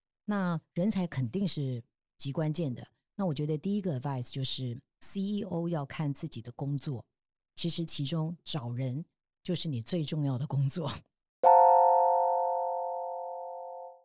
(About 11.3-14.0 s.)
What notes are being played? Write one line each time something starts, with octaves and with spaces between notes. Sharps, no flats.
C5 F5 F#5 A5 A#5